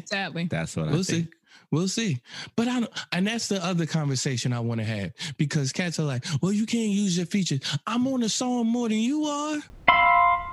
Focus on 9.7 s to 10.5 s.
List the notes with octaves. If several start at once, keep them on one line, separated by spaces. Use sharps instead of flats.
F5 B5 C6 E6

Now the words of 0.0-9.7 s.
sadly. That's what We'll think. see. We'll see. But I don't, and that's the other conversation I want to have because cats are like, well, you can't use your features. I'm on the song more than you are.